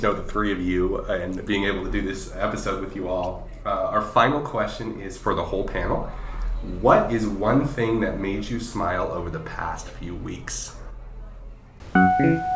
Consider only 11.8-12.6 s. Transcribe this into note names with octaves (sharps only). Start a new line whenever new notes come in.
F#2 F#5
C#3 E3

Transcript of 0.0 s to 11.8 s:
know the three of you and being able to do this episode with you all. Uh, our final question is for the whole panel. What is one thing that made you smile over the past few weeks?